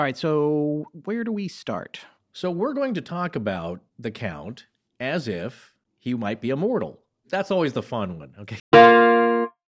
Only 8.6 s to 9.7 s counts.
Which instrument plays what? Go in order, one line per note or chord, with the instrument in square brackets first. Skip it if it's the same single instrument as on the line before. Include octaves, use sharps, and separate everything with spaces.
[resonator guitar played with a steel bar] A#3 F4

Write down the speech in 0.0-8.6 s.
All right, so where do we start? So we're going to talk about the Count as if he might be immortal. That's always the fun one, okay?